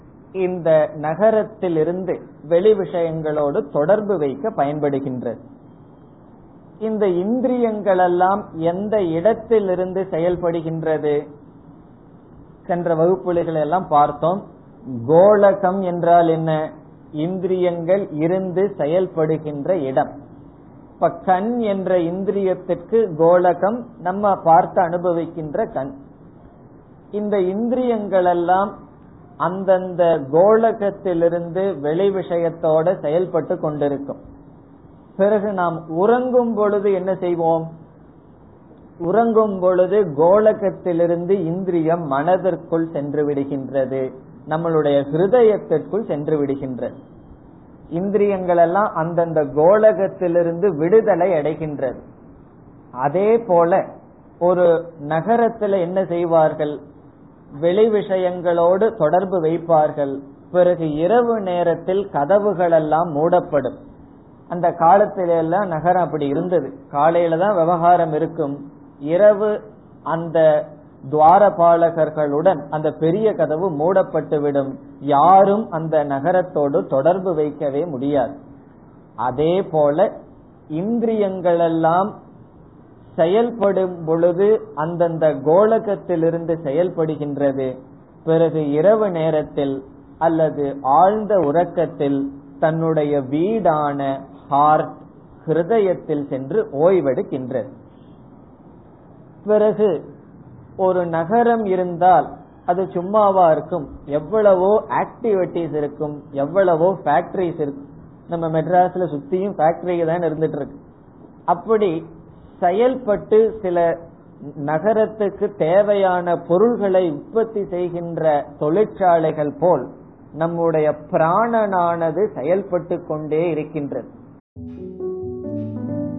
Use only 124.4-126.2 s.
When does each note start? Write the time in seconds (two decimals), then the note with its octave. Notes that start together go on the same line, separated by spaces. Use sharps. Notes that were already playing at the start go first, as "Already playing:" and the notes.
124.56 E2
124.78 F#3
124.99 F#3 F#4
125.22 E2
125.44 A2 D4
125.66 A2
125.76 B3
125.88 E3 D4